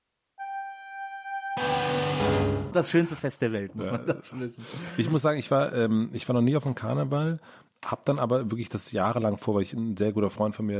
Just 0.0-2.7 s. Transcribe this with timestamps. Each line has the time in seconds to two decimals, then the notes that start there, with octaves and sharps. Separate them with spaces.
0.40 G5
1.57 D2 B3
2.20 C#2 G2 G#4